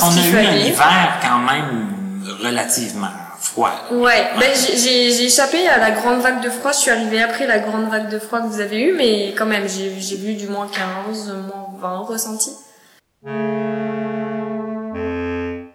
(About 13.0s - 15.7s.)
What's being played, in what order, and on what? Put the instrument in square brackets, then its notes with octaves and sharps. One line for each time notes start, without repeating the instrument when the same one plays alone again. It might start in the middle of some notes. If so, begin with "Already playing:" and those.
[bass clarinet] C#3 [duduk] A3
[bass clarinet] F2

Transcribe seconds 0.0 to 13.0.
qu'on a eu un hiver quand même relativement froid. Ouais, ben, j'ai- échappé à la grande vague de froid, je suis arrivée après la grande vague de froid que vous avez eue, mais quand même, j'ai j'ai vu du moins 15, moins 20 ressentis.